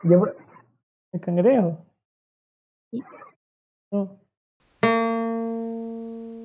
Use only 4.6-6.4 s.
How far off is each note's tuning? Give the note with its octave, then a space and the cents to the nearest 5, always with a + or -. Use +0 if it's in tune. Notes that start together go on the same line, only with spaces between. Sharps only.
A#3 -35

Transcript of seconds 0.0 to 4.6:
Yo, ¿El cangrejo? Sí. No.